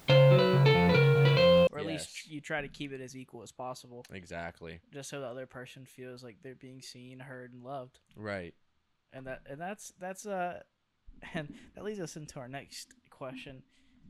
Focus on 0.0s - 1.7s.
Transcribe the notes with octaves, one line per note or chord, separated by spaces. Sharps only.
C#3 C5
F#3
B4
C#3
A4
F2
B4
C#3 A#4
C#3
B4
F2 C5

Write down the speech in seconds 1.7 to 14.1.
Or at least you try to keep it as equal as possible. Exactly. Just so the other person feels like they're being seen, heard, and loved. Right. and that and that's that's uh and that leads us into our next question